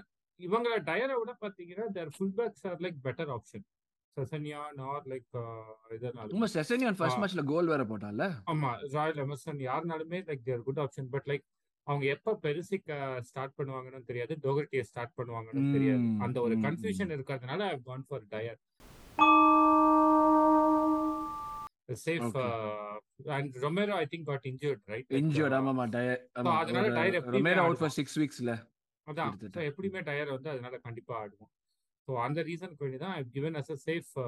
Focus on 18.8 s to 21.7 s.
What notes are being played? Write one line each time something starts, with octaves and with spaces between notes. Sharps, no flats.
D#4 A5 D6